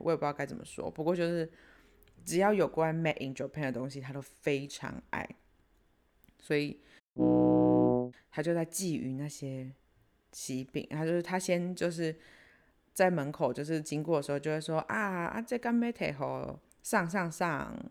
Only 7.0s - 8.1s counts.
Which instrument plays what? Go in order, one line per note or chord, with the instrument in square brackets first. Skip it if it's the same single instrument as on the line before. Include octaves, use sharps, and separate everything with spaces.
[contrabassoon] B1 [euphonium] B2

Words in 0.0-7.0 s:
我也不知道该怎么说，不过就是 只要有关 Made in Japan 的东西，她都非常爱，所以